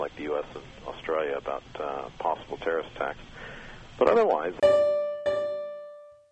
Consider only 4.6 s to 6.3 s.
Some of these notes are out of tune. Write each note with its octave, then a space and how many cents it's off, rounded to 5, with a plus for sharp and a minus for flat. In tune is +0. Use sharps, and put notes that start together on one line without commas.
D5 +0
D5 +0